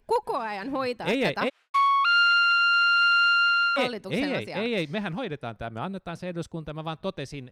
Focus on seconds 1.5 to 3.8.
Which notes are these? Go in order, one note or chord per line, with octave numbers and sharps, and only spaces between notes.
C#6
F6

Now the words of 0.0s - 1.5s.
koko ajan hoitaa ei, tätä ei,